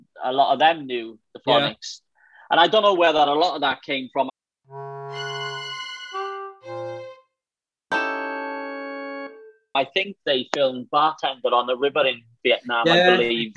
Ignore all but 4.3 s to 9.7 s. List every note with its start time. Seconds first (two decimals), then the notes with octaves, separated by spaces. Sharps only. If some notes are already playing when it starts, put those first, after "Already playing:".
4.67 C#3
5.12 C6 F#6
6.13 G4
6.64 A#2 C5
7.92 C#4 D#4 E4 G4 A4 C#5 G6 E7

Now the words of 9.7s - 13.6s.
I think they filmed Bartender on the river in Vietnam, I yeah, believe.